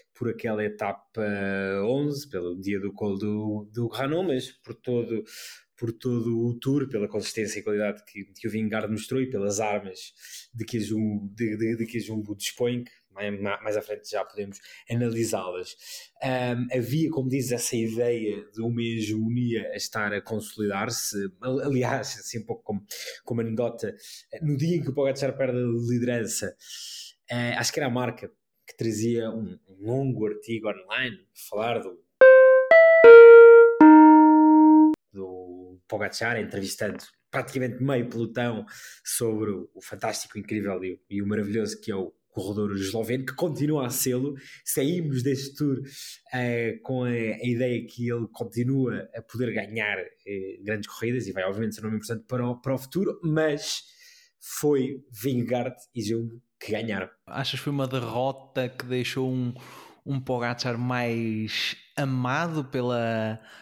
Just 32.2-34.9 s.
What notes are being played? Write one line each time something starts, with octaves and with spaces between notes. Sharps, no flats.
C5
E5
A#4
D#4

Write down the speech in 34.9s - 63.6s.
do Pogacar, entrevistando praticamente meio pelotão sobre o fantástico, incrível e, e o maravilhoso que é o corredor esloveno, que continua a sê-lo. Saímos deste tour uh, com a, a, ideia que ele continua a poder ganhar uh, grandes corridas e vai, obviamente, ser um nome importante para o, para o futuro, mas foi Vingard e Jumbo que ganharam. Achas que foi uma derrota que deixou um, um Pogacar mais amado pela,